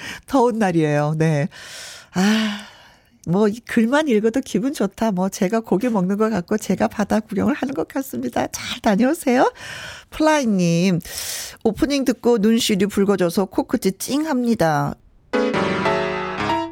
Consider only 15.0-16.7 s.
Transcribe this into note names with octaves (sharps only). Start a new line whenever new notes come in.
A3 B3 C#4 G#4 B4
F2 A2 D#3 F#3 G3
D#2 F#3 G#4 E5 A5
C#2 G#2
E4 A#5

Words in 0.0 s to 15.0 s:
더운 날이에요. 네. 아. 뭐 글만 읽어도 기분 좋다. 뭐 제가 고기 먹는 것 같고 제가 바다 구경을 하는 것 같습니다. 잘 다녀오세요. 플라이님 오프닝 듣고 눈시울이 붉어져서 코끝이 찡합니다.